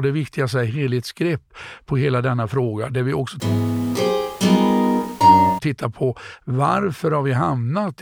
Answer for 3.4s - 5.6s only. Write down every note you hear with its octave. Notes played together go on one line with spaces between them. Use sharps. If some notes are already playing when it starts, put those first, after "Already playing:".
G#2 E3 B3
G4 G#4 C5
G3 B3 D#4 F4 G#4 A#4
F#2 D4 A#5